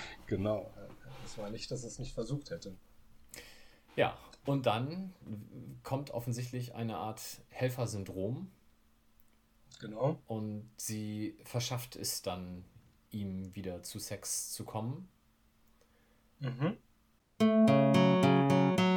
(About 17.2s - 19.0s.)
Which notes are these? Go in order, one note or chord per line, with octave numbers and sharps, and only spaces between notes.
A3
C#3
F#3
C#3
F#3
F#3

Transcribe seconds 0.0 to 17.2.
Genau. Das war nicht, dass er es nicht versucht hätte. Ja, und dann kommt offensichtlich eine Art Helfersyndrom. Genau. Und sie verschafft es dann, ihm wieder zu Sex zu kommen. Mhm.